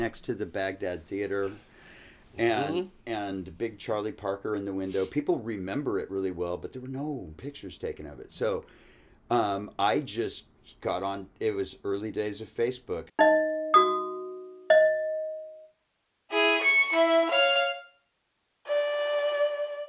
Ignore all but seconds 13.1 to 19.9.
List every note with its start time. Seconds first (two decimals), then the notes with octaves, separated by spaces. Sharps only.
13.19 D#4 D#5
13.74 F#4 D#6
14.70 D#5
16.31 E4 G#4
16.62 C#6 C#7
16.92 E4 E5
17.30 C#5 F5
18.68 D5